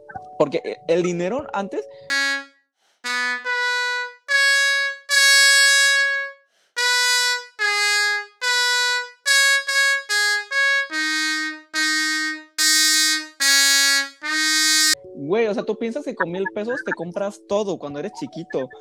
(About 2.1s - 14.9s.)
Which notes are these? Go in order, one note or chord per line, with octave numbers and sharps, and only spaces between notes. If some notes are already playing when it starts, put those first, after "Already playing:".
Already playing: C#4
B3
B4
C#5
C#5
B4
G#4
B4
C#5
C#5
G#4
C#5
D#4
D#4
D#4
C#4
D#4